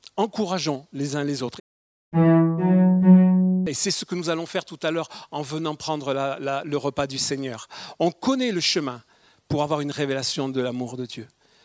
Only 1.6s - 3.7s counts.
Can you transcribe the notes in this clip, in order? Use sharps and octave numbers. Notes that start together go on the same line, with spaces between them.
E3
F#3
F#3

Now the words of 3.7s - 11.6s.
Et c'est ce que nous allons faire tout à l'heure en venant prendre le repas du Seigneur. On connaît le chemin pour avoir une révélation de l'amour de Dieu.